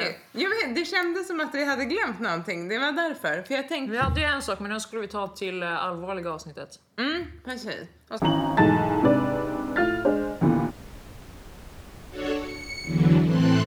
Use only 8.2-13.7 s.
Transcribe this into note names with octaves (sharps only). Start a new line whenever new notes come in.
G#1 E3 C#4 A#5 F#7
B1 E2 G#2 A3 A5 A6
G#2 C3 D4 B4 D5
A2 F4 F6 A6
G#3 D4 C5
D#2 A#2 D3 E3 B3
D4 F#4 A4 C#5
C#7
E2 D3 E3 F#3
A2 E3 C4 A4 C6 F#6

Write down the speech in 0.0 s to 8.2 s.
riktigt. Jag vet, det kändes som att vi hade glömt någonting. Det var därför. För jag tänkte... Vi hade ju en sak men den skulle vi ta till eh, allvarliga avsnittet. Mm, precis. Och